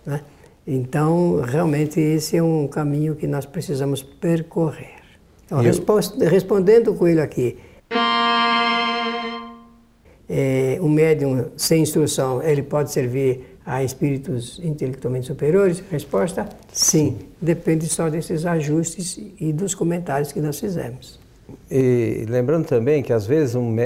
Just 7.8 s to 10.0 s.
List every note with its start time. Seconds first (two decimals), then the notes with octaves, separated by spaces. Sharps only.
7.92 A#3 C6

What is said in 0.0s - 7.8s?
Né? Então, realmente, esse é um caminho que nós precisamos percorrer. Então, respondendo o Coelho aqui,